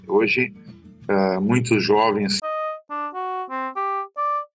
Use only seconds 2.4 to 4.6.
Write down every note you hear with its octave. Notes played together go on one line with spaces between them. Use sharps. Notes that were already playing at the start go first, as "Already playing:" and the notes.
D#5
D4
F#4
C4
G4
D5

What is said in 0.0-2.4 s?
Hoje, uh, muitos jovens